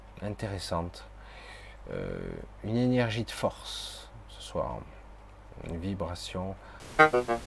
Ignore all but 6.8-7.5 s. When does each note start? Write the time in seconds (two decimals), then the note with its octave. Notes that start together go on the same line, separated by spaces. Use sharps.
6.99 D#3
7.13 B2
7.28 A#2